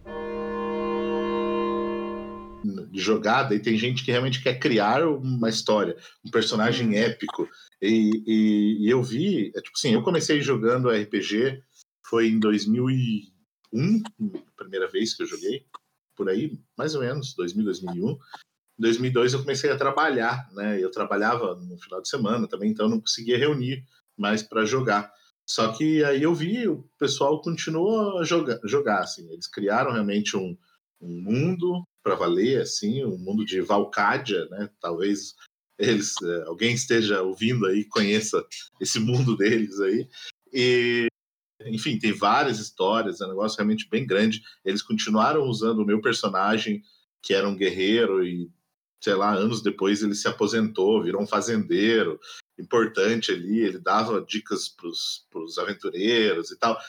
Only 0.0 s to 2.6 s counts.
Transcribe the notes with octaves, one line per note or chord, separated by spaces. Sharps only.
D#3 G3 G#3 F4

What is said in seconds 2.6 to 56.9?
de jogada e tem gente que realmente quer criar uma história, um personagem épico. E, e- e eu vi, é, tipo assim, eu comecei jogando RPG, foi em 2001, primeira vez que eu joguei, por aí, mais ou menos, 2000, 2001. Em 2002 eu comecei a trabalhar, né? Eu trabalhava no final de semana também, então não conseguia reunir mais para jogar. Só que aí eu vi o pessoal continua a jogar, jogar assim. Eles criaram realmente um, um mundo para valer, assim, um mundo de Valcádia, né? Talvez eles, é, alguém esteja ouvindo aí, conheça esse mundo deles aí. E, enfim, tem várias histórias, é um negócio realmente bem grande. Eles continuaram usando o meu personagem, que era um guerreiro, e sei lá, anos depois ele se aposentou, virou um fazendeiro importante ali, ele dava dicas para os aventureiros e tal.